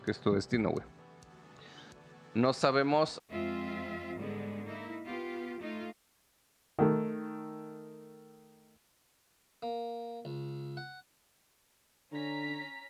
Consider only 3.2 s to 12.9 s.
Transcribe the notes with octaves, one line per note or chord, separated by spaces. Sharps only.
F2 G#3 C4 F4 E5
G#2 D3 G3 G#3 B3
A#3 D#4 E4
B3 F4 G4
A3 D#4 F4
D#3 A3
A#3
C#2
F#5
D3 C#4 A#5 B6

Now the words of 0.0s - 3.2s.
que es tu destino, güey. No sabemos